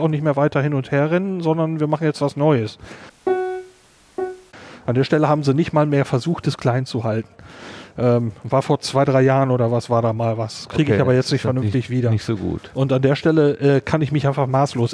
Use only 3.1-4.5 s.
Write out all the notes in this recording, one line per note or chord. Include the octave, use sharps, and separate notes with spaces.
F#4
F#4